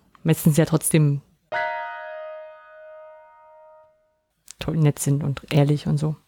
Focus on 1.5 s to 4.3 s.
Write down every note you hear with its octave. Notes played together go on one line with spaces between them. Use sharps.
D#5 F5 A#5 F#6 G#6 B6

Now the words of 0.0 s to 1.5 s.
meistens ja trotzdem